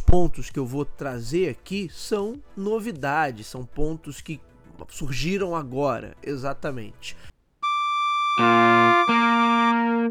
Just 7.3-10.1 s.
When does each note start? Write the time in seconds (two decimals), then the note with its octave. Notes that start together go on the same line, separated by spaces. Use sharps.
7.63 D6
8.39 A#2 F4
9.09 A#3 A#4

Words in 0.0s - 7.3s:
pontos que eu vou trazer aqui são novidades, são pontos que surgiram agora, exatamente.